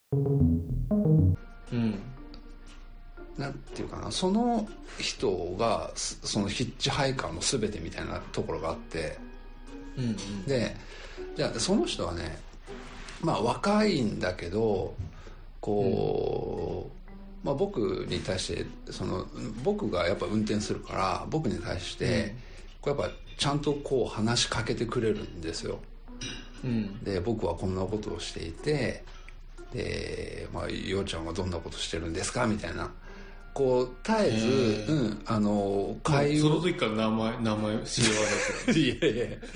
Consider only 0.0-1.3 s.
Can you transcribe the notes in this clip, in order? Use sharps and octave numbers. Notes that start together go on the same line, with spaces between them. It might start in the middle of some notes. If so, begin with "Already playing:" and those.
C#3
C#3
E2
E1
G#3
D#3
F#2